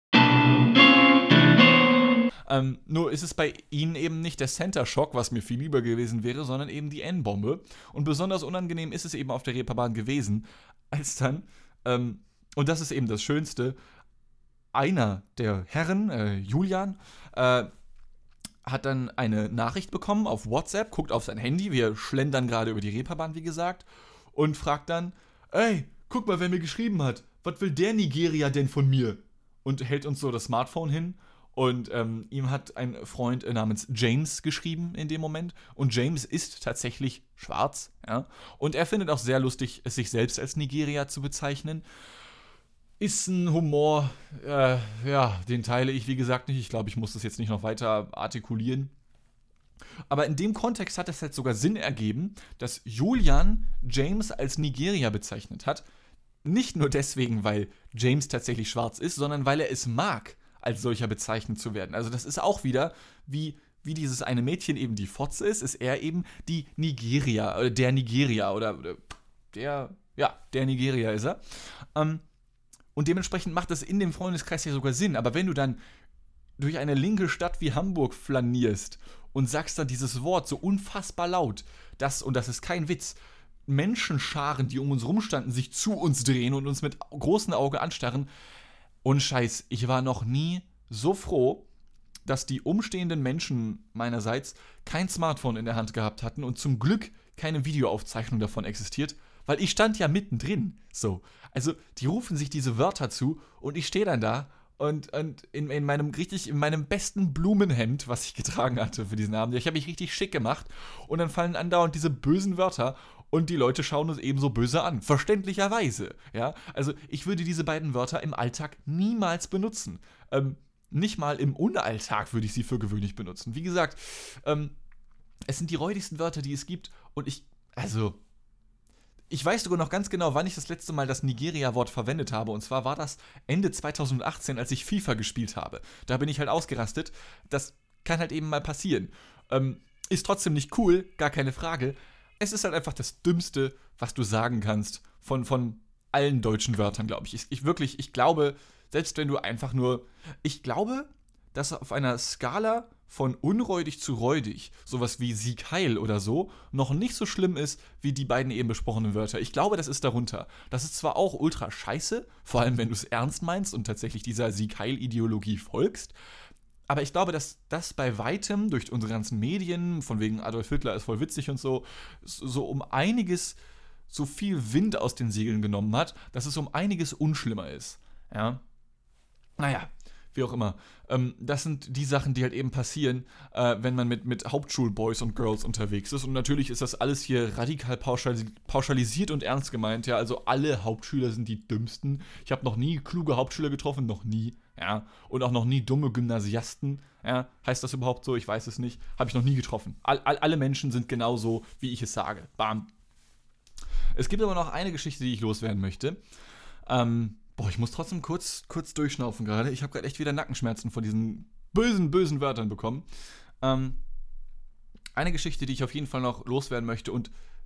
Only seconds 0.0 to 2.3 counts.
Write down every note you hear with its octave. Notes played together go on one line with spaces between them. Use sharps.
C2 B2 A#3 D4 B4 A5
C4 C#4 F4 C#5
C3 E3 A3 D4 E4
A#3 B3 C5 C#5